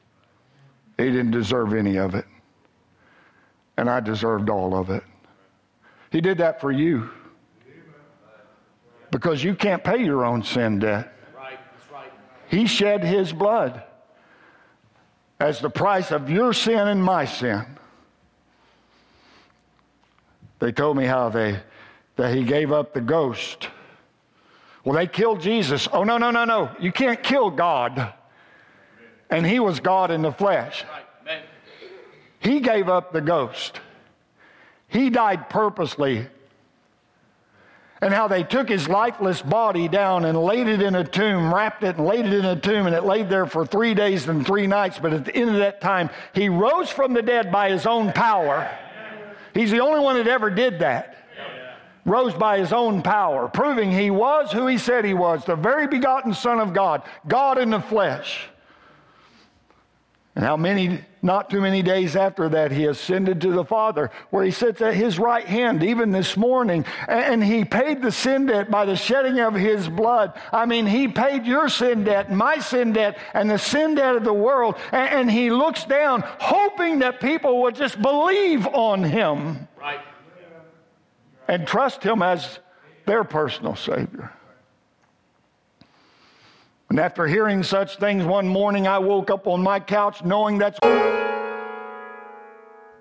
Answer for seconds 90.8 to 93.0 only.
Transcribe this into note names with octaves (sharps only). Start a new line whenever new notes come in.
A3 B3 G#4 A#4 C#5 G#5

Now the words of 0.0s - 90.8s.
He didn't deserve any of it. And I deserved all of it. He did that for you. Because you can't pay your own sin debt. He shed his blood as the price of your sin and my sin. They told me how they that he gave up the ghost. Well, they killed Jesus. Oh, no, no, no, no. You can't kill God. And he was God in the flesh. He gave up the ghost. He died purposely and how they took his lifeless body down and laid it in a tomb, wrapped it and laid it in a tomb, and it laid there for three days and three nights. But at the end of that time, he rose from the dead by his own power. He's the only one that ever did that. Rose by his own power, proving he was who he said he was, the very begotten Son of God, God in the flesh. And how many, not too many days after that, he ascended to the Father, where he sits at his right hand, even this morning. And he paid the sin debt by the shedding of his blood. I mean, he paid your sin debt, my sin debt, and the sin debt of the world. And he looks down, hoping that people will just believe on him. Right. And trust him as their personal Savior. And after hearing such things one morning, I woke up on my couch knowing that's